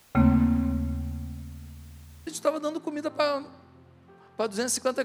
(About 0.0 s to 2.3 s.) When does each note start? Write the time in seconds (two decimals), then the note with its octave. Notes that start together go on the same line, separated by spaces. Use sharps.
0.15 D#2 C#3 A3 A#3 C4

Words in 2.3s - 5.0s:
a gente estava dando comida para 250